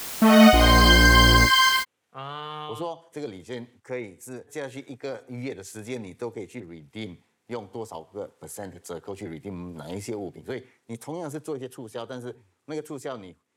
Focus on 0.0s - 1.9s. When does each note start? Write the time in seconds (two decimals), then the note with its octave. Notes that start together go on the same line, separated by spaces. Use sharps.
0.22 A3 D#5 F#5
0.53 A#1 C6 G6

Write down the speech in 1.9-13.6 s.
啊，我说这个礼券可以是接下去一个月的时间，你都可以去 redeem。用多少个 percent 的折扣去 redeem 哪一些物品？所以你同样是做一些促销，但是那个促销你